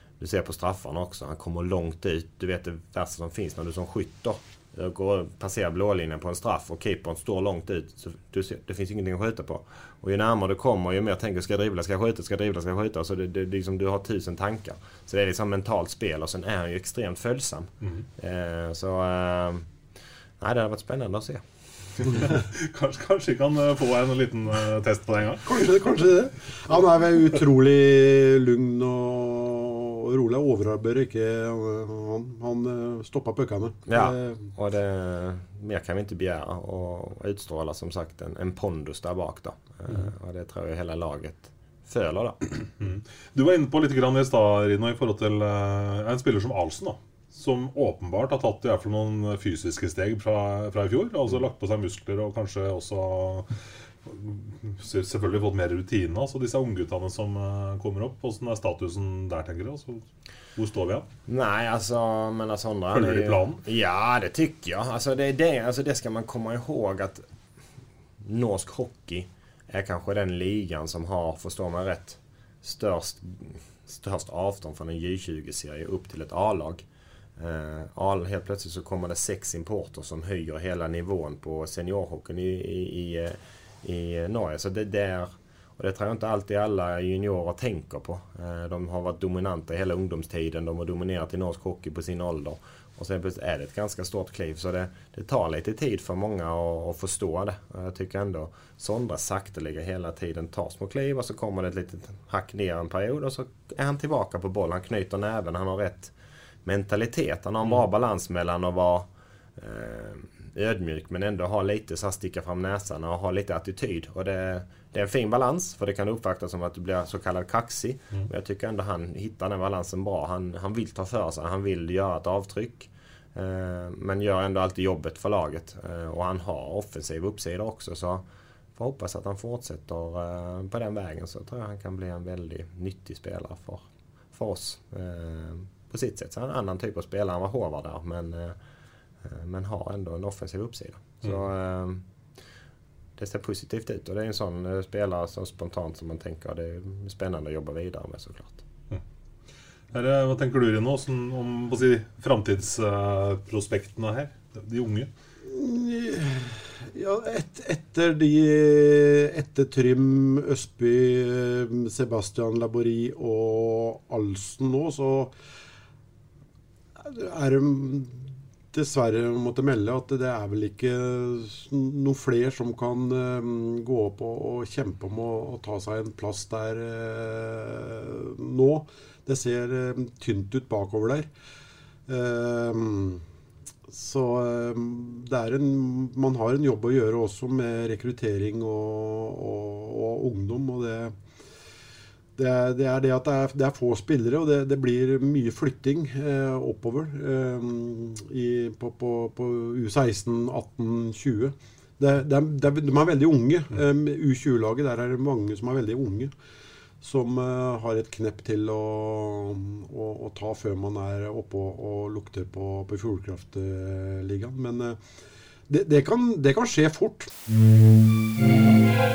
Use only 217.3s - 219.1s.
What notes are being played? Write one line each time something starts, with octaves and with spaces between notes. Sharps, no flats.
A2
D6
A2 C3 F5 C#7
B4 C5 F5 G5 G#5